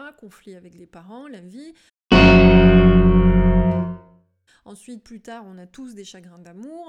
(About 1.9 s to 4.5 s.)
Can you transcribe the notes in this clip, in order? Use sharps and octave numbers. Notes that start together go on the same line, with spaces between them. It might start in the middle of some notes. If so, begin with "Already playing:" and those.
F1 F#2 F3 F#4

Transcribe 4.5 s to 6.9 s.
Ensuite, plus tard, on a tous des chagrins d'amour.